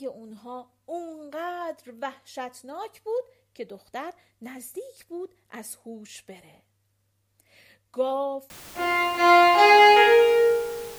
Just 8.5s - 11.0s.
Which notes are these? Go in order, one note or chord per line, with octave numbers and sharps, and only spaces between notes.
F4
F4
G#4
A#4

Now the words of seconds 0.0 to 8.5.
اونها اونقدر وحشتناک بود که دختر نزدیک بود از هوش بره. گاو